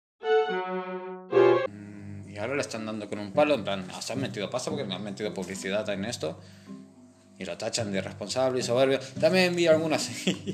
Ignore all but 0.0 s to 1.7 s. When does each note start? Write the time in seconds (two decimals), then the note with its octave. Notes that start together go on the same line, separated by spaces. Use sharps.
0.23 A4 F#5
0.52 F#3
1.32 B2 F4 G4 G#4 C5 C#5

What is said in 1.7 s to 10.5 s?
Y ahora le están dando con un palo, en plan, se han metido paso porque me han metido publicidad en esto. Y lo tachan de irresponsable y soberbio. También vi algunas,